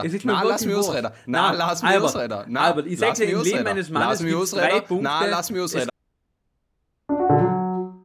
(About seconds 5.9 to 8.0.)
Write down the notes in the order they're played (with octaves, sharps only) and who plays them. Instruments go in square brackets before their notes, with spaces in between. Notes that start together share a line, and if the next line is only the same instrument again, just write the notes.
[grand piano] D4
F#4
D3
F#3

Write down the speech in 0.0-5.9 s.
es ist wirklich lass mich ausreden. Na, lass mich ausreden. Albert, ich sag lass dir, im Leben eines Mannes Lass mich gibt's drei. Punkte. Na, lass mich Es ausreden.